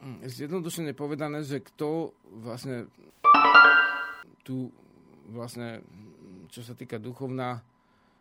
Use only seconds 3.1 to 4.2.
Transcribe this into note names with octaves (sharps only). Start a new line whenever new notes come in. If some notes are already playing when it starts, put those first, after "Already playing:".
D6
E6
B5
F6
G6